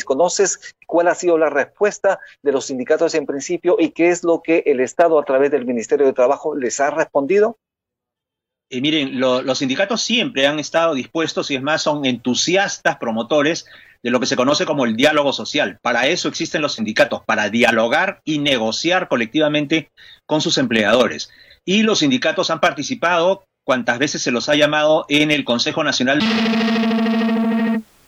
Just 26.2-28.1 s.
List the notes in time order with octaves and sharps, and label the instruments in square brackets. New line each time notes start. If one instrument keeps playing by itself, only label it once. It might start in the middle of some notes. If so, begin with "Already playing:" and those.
[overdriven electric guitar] A3 A#3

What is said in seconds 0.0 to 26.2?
¿Conoces cuál ha sido la respuesta de los sindicatos en principio y qué es lo que el Estado a través del Ministerio de Trabajo les ha respondido? Miren, los sindicatos siempre han estado dispuestos y es más, son entusiastas promotores de lo que se conoce como el diálogo social. Para eso existen los sindicatos, para dialogar y negociar colectivamente con sus empleadores y los sindicatos han participado cuantas veces se los ha llamado en el Consejo Nacional